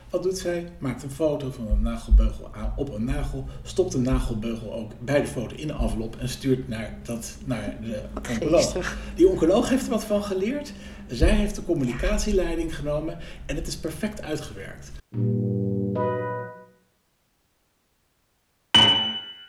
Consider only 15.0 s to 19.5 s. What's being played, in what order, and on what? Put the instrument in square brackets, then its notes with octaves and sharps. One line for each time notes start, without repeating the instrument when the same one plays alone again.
[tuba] G2 [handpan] A#2
[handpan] F#3 B4 D#5
[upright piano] F#7